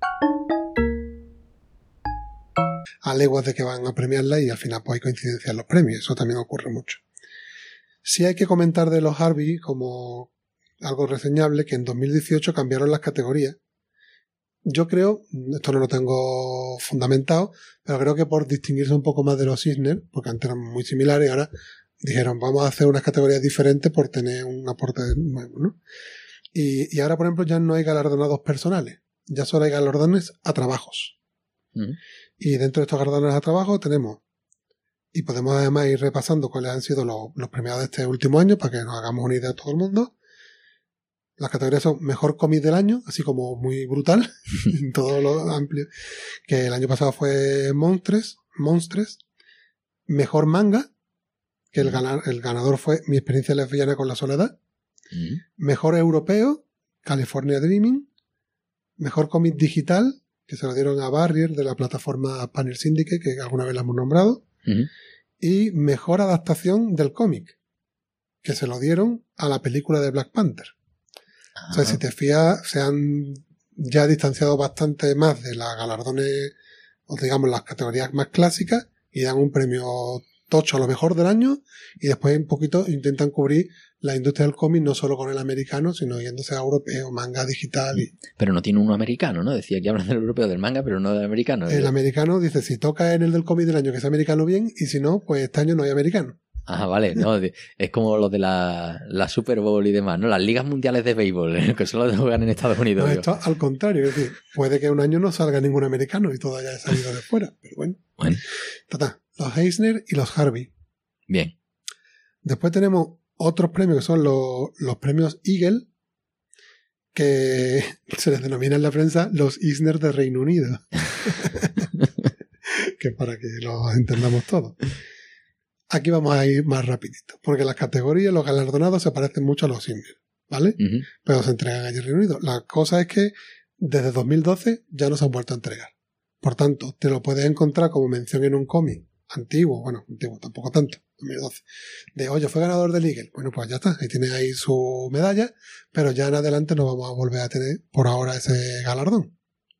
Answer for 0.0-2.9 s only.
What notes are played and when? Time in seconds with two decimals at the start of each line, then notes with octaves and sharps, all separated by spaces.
0.02 F#5 G5 C#6 F6 F#6
0.22 D4 D#4 C#5 A5
0.50 E4 D#5 G#5
0.76 C#2 A#3 A#4 G#6 B6
2.05 G#1 G#5
2.56 E3 C#5 F5 E6 C#7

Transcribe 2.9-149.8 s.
a leguas de que van a premiarla y al final pues hay coincidencia en los premios. Eso también ocurre mucho. Sí hay que comentar de los Harvey como algo reseñable que en 2018 cambiaron las categorías yo creo, esto no lo tengo fundamentado, pero creo que por distinguirse un poco más de los Cisner, porque antes eran muy similares y ahora dijeron vamos a hacer unas categorías diferentes por tener un aporte nuevo, ¿no? Y, y ahora, por ejemplo, ya no hay galardonados personales, ya solo hay galardones a trabajos. Ujú. Y dentro de estos galardones a trabajo tenemos, y podemos además ir repasando cuáles han sido los, los premiados de este último año para que nos hagamos una idea a todo el mundo. Las categorías son mejor cómic del año, así como muy brutal, en todo lo amplio. Que el año pasado fue Monstres, Monstres. Mejor manga, que el, el ganador fue Mi experiencia lesbiana con la soledad. Mejor europeo, California Dreaming. Mejor cómic digital, que se lo dieron a Barrier de la plataforma Panel Syndicate, que alguna vez la hemos nombrado. Y mejor adaptación del cómic, que se lo dieron a la película de Black Panther. O sea, si te fías, se han ya distanciado bastante más de las galardones, o digamos las categorías más clásicas, y dan un premio tocho a lo mejor del año, y después un poquito intentan cubrir la industria del cómic no solo con el americano, sino yéndose a europeo, manga digital. Y Pero no tiene uno americano, ¿no? Decía que hablan del europeo del manga, pero no del americano. el americano dice, si toca en el del cómic del año que es americano bien, y si no, pues este año no hay americano. Ah, vale, no, es como lo de la, la Super Bowl y demás, ¿no? Las ligas mundiales de béisbol, que solo juegan en Estados Unidos. No, esto al contrario, es decir, puede que un año no salga ningún americano y todo haya salido de fuera, pero bueno. Bueno, Total, los Eisner y los Harvey. bien. Después tenemos otros premios que son los, los premios Eagle, que se les denomina en la prensa los Eisner de Reino Unido. que para que los entendamos todos. Aquí vamos a ir más rapidito, porque las categorías, los galardonados se parecen mucho a los Eisner, ¿vale? Pero se entregan allí Unido. La cosa es que desde 2012 ya no se han vuelto a entregar. Por tanto, te lo puedes encontrar como mención en un cómic antiguo, bueno, antiguo, tampoco tanto, 2012, de oye, fue ganador del Eagle. Bueno, pues ya está, ahí tiene ahí su medalla, pero ya en adelante no vamos a volver a tener por ahora ese galardón.